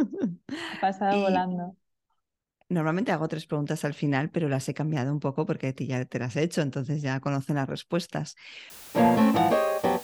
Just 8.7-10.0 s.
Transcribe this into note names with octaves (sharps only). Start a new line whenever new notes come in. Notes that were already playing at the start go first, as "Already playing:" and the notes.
D2 B2 F3 A#3 C#5 F5
A3 C4 C#4
G#2 E3 F3 C5 F#5
G4 G#4 C5 C#5 D#5
F2 F#3 B3 G4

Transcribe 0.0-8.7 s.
Ha pasado volando. Normalmente hago tres preguntas al final, pero las he cambiado un poco porque ya te las he hecho, entonces ya conocen las respuestas.